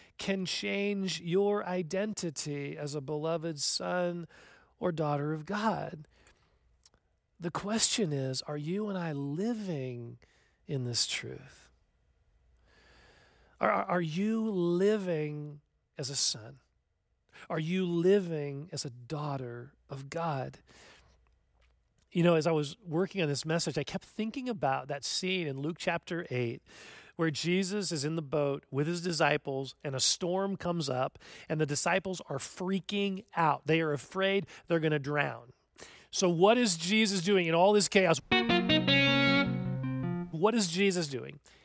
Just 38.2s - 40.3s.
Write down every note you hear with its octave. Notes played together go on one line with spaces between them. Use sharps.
A#3 F#4
F#3 F4
C3 D#4
C3 C#4
A#3
F#3
C3
C3
C4
F3